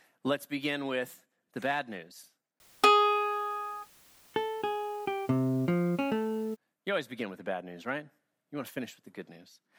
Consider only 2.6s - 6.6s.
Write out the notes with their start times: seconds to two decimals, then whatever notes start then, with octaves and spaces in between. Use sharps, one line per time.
2.84 G#4
4.36 A4
4.64 G#4
5.07 G4
5.29 C3
5.68 F3
5.99 C#4
6.12 A3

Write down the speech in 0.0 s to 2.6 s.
let's begin with the bad news.